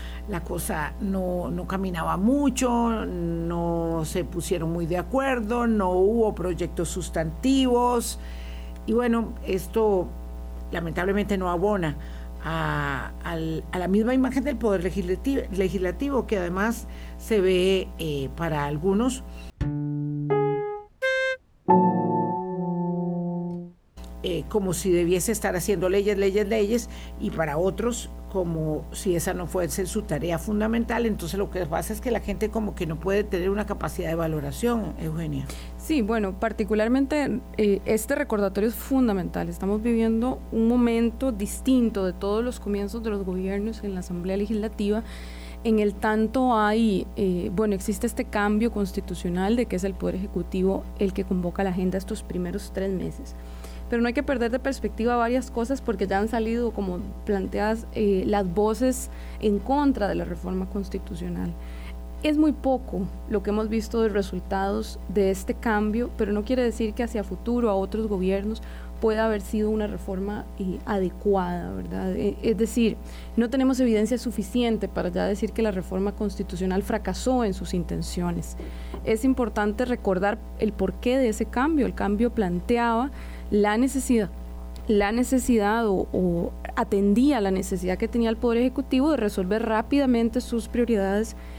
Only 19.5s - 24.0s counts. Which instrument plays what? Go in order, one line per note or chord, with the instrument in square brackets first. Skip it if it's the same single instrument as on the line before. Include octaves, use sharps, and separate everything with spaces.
[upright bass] D3
[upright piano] G#4
[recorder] C5
[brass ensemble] A#2 D#3 F3 [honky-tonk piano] F#3 A5
[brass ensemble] F3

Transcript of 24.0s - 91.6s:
eh, como si debiese estar haciendo leyes, leyes, leyes, y para otros como si esa no fuese su tarea fundamental. Entonces lo que pasa es que la gente como que no puede tener una capacidad de valoración, Eugenia. Sí, bueno, particularmente eh, este recordatorio es fundamental. Estamos viviendo un momento distinto de todos los comienzos de los gobiernos en la Asamblea Legislativa. En el tanto hay, eh, bueno, existe este cambio constitucional de que es el Poder Ejecutivo el que convoca la agenda estos primeros tres meses pero no hay que perder de perspectiva varias cosas porque ya han salido como planteadas eh, las voces en contra de la reforma constitucional. Es muy poco lo que hemos visto de resultados de este cambio, pero no quiere decir que hacia futuro a otros gobiernos pueda haber sido una reforma eh, adecuada, ¿verdad? Eh, es decir, no tenemos evidencia suficiente para ya decir que la reforma constitucional fracasó en sus intenciones. Es importante recordar el porqué de ese cambio. El cambio planteaba la necesidad la necesidad o, atendía la necesidad que tenía el Poder Ejecutivo de resolver rápidamente sus prioridades